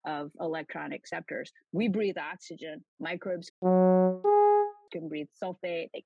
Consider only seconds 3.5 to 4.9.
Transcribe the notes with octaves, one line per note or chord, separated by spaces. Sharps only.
F#3
G#4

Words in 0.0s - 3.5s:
of electron acceptors. We breathe oxygen. Microbes